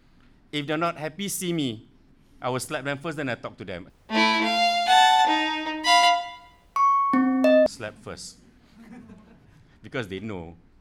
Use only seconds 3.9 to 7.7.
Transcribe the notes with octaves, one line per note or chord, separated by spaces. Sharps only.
A3 E4
F5
F#5 A5
D#4
F5 B5
C#6
C4
D#5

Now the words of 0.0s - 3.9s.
If they're not happy, see me. I will slap them first, then I talk to them.